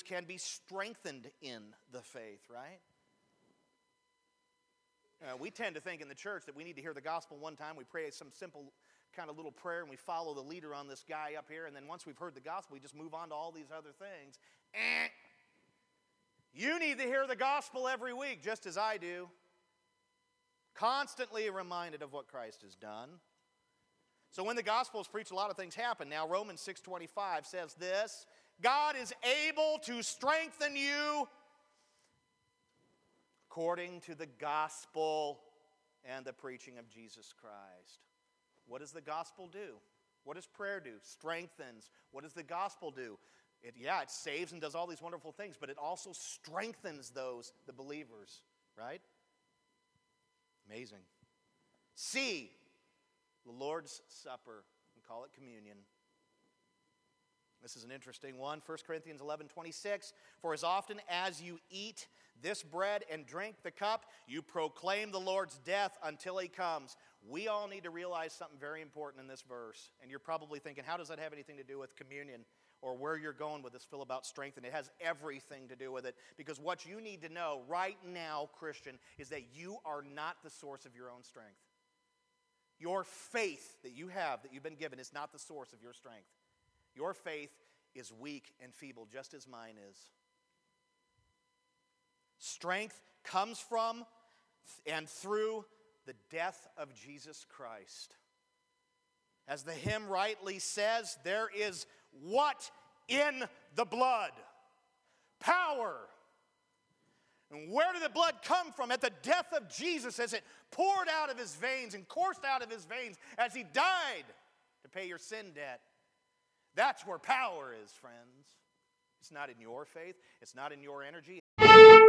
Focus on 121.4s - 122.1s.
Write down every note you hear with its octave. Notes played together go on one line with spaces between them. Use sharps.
A4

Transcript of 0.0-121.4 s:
can be strengthened in the faith, right? Uh, we tend to think in the church that we need to hear the gospel one time. We pray some simple kind of little prayer and we follow the leader on this guy up here. And then once we've heard the gospel, we just move on to all these other things. Eh. You need to hear the gospel every week, just as I do. Constantly reminded of what Christ has done. So when the gospel is preached, a lot of things happen. Now, Romans 6.25 says this, God is able to strengthen you according to the gospel and the preaching of Jesus Christ. What does the gospel do? What does prayer do? Strengthens. What does the gospel do? It, yeah, it saves and does all these wonderful things, but it also strengthens those, the believers, right? Amazing. C, the Lord's Supper. We call it communion. This is an interesting one. 1 Corinthians 11 26. For as often as you eat this bread and drink the cup, you proclaim the Lord's death until he comes. We all need to realize something very important in this verse. And you're probably thinking, how does that have anything to do with communion or where you're going with this, Phil, about strength? And it has everything to do with it. Because what you need to know right now, Christian, is that you are not the source of your own strength. Your faith that you have, that you've been given, is not the source of your strength. Your faith is weak and feeble, just as mine is. Strength comes from and through the death of Jesus Christ. As the hymn rightly says, there is what in the blood? Power. And where did the blood come from? At the death of Jesus, as it poured out of his veins and coursed out of his veins as he died to pay your sin debt. That's where power is, friends. It's not in your faith, it's not in your energy,